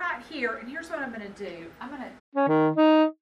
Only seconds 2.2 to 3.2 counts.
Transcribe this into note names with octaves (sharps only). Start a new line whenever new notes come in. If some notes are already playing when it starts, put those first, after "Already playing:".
C#4
D#3
D#4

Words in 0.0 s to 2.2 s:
not here, and here's what I'm going to do I'm going to,